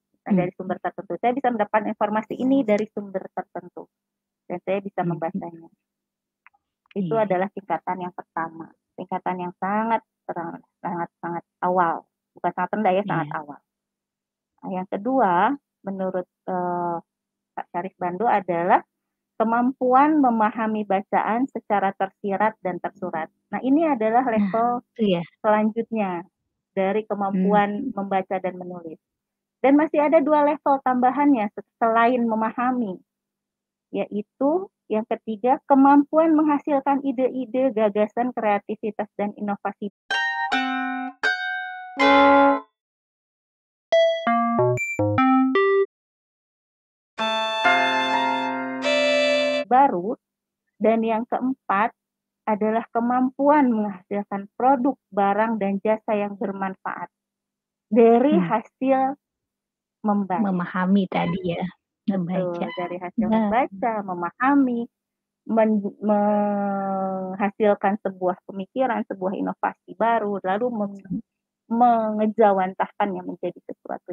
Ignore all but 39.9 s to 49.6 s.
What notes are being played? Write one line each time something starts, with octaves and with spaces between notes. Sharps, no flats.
G5 A#5
C4 F#5
F#5 G6
A3 C#4 B4 C6
E5
A#3
B2
D7
G#2
C4
G4
A3 A5
C3 F4 F5
A#5
D5 E5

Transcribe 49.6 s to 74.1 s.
baru, dan yang keempat adalah kemampuan menghasilkan produk, barang, dan jasa yang bermanfaat. dari Hmm. hasil membaca. Memahami tadi ya, membaca. Betul, dari hasil Nah. membaca, memahami, men menghasilkan sebuah pemikiran, sebuah inovasi baru, lalu mem mengejawantahkannya menjadi sesuatu